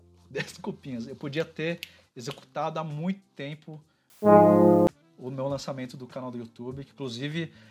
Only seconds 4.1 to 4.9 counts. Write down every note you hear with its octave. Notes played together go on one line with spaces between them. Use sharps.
G#2 F3 G#3